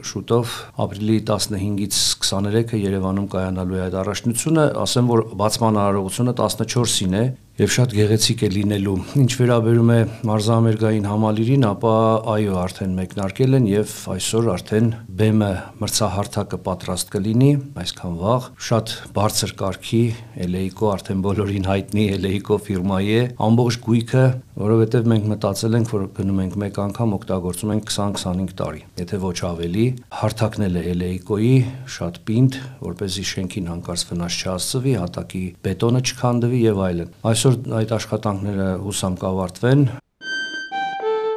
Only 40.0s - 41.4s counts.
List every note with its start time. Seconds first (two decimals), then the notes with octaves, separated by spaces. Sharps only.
40.23 G6
40.72 G5
41.03 A4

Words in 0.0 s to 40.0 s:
շուտով ապրիլի 15-ից 23-ը Երևանում կայանալու է այդ առաջնությունը, ասեմ որ բացման արարողությունը 14-ին է, եւ շատ գեղեցիկ է լինելու։ Ինչ վերաբերում է մարզամերգային համալիրին, ապա այո, արդեն մեկնարկել են եւ այսօր արդեն բեմը մրցահարթակը պատրաստ կլինի, այսքան վաղ։ Շատ բարձր կարգի Էլեիկո արդեն բոլորին հայտնի Էլեիկո ֆիրմայի է, ամբողջ գույքը, որովհետեւ մենք մտածել ենք, որ գնում ենք մեկ անգամ օգտագործում ենք 20-25 տարի, եթե ոչ ավելի։ Հարթակնել է Էլեիկոյի շատ պինդ, որ เป զի շենքին հանկարծ վնաս չհասցվի, հատակի բետոնը չքանդվի եւ այլն։ Այսօր Այսօր այդ աշխատանքները հուսամ կավարտվեն,